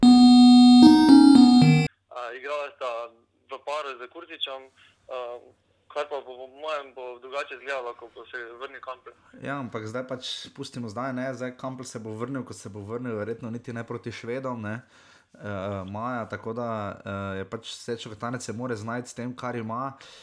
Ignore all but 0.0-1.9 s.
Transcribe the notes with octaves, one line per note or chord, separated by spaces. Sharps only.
B3
D#4
C#4
B3
D#3